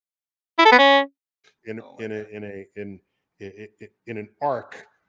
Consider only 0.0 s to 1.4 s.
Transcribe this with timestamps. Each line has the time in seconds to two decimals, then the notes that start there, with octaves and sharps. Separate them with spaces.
0.59 E4
0.65 A4
0.72 B3
0.78 C#4